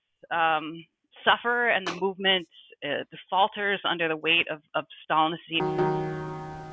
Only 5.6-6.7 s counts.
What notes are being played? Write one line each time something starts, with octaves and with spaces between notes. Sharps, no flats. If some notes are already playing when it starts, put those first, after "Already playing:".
Already playing: D#3 F#3
D#3 F#3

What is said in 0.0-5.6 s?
um, suffer and the movement uh, falters under the weight of, of Stalinist